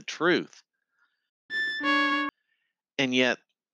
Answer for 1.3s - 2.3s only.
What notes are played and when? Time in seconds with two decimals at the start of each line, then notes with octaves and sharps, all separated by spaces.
1.52 A6
1.81 D4 C#5